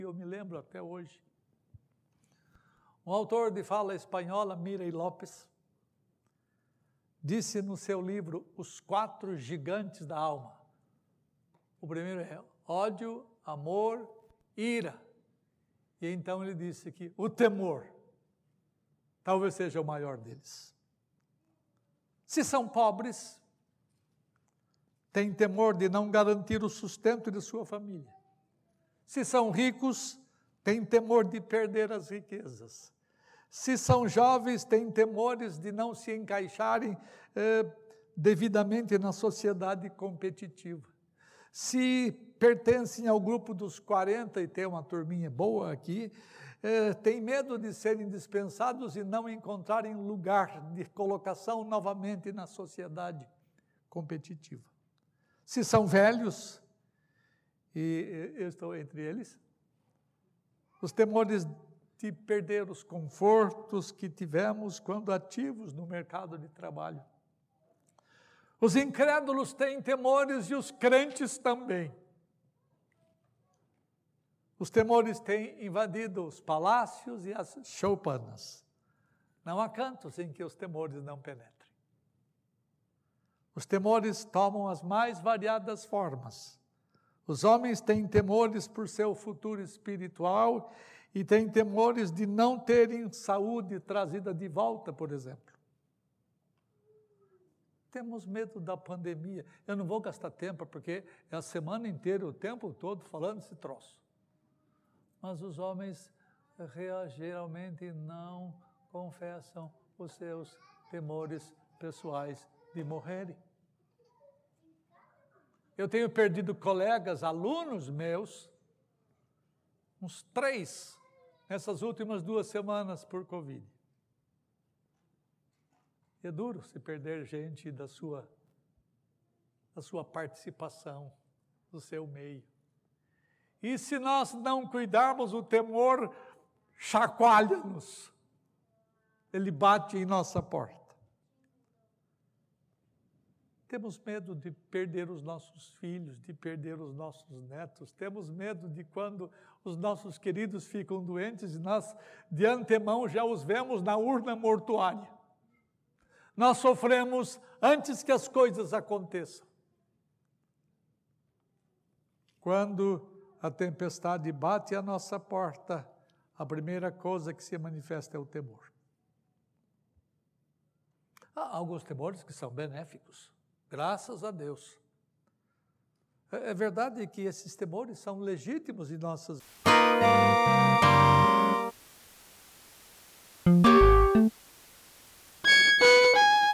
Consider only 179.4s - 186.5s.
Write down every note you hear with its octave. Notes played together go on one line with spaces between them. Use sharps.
A#3 D#4 F4 A#4 B4 D#6
G#2 G3 A3 F5 A#5 D6
C3 G3
F#2 C#3 G3 A#3 D#4 C6
F#3 G#3 C#4
F3
A#3 G4 C#5 D6
G#1
A3
G#6 C#7
B4 C#7
G#5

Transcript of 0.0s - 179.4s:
eu me lembro até hoje, um autor de fala espanhola, Mirei Lopes, disse no seu livro Os Quatro Gigantes da Alma. O primeiro é ódio, amor, ira. E então ele disse que o temor talvez seja o maior deles. Se são pobres, têm temor de não garantir o sustento de sua família. Se são ricos, têm temor de perder as riquezas. Se são jovens, têm temores de não se encaixarem eh, devidamente na sociedade competitiva. Se pertencem ao grupo dos 40 e tem uma turminha boa aqui, eh, têm medo de serem dispensados e não encontrarem lugar de colocação novamente na sociedade competitiva. Se são velhos, e eu estou entre eles, os temores de perder os confortos que tivemos quando ativos no mercado de trabalho. Os incrédulos têm temores e os crentes também. Os temores têm invadido os palácios e as choupanas. Não há cantos em que os temores não penetrem. Os temores tomam as mais variadas formas. Os homens têm temores por seu futuro espiritual e têm temores de não terem saúde trazida de volta, por exemplo. Temos medo da pandemia. Eu não vou gastar tempo, porque é a semana inteira, o tempo todo, falando esse troço. Mas os homens geralmente não confessam os seus temores pessoais de morrerem. Eu tenho perdido colegas, alunos meus, uns três nessas últimas duas semanas por Covid. É duro se perder gente da sua, da sua participação, do seu meio. E se nós não cuidarmos, o temor chacoalha-nos. Ele bate em nossa porta. Temos medo de perder os nossos filhos, de perder os nossos netos. Temos medo de quando os nossos queridos ficam doentes e nós, de antemão, já os vemos na urna mortuária. Nós sofremos antes que as coisas aconteçam. Quando a tempestade bate à nossa porta, a primeira coisa que se manifesta é o temor. Há alguns temores que são benéficos, graças a Deus. É, é verdade que esses temores são legítimos em nossas